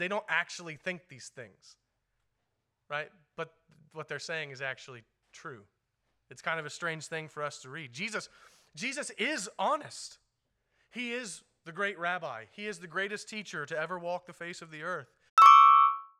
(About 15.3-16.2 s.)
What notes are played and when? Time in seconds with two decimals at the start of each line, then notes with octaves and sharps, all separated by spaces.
15.38 E6
15.42 C#6
15.46 D6